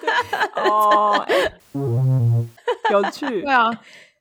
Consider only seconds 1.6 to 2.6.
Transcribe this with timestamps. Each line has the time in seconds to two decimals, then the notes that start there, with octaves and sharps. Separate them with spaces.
1.74 C#3
1.87 A#2
1.97 C3
2.19 A#2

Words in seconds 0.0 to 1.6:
哦，